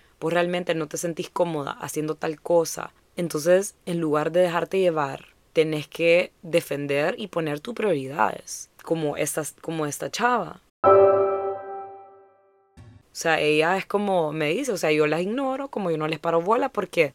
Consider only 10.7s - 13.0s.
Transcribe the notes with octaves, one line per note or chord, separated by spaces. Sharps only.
G4 D5 G5 E6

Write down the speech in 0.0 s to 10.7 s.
vos realmente no te sentís cómoda haciendo tal cosa, entonces en lugar de dejarte llevar, tenés que defender y poner tus prioridades, como esta, como esta chava.